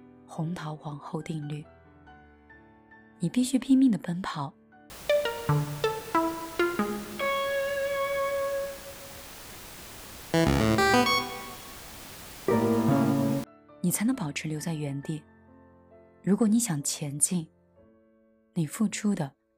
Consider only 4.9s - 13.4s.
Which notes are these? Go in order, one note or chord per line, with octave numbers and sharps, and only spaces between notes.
D5
A#4
D3
A4
E4
F4
G#3
C#5
E3
C#2
A2
G4
B3
C#6
A2 A#3 G4 A#4 D5
C#3 C#4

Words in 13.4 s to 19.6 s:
你才能保持留在原地。如果你想前进，你付出的